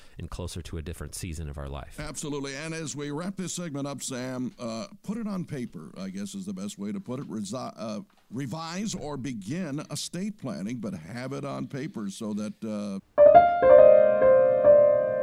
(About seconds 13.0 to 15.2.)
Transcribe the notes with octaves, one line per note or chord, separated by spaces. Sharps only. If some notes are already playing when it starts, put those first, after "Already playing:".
D5
D#5
F5
C5
D5
D#5
C5
D5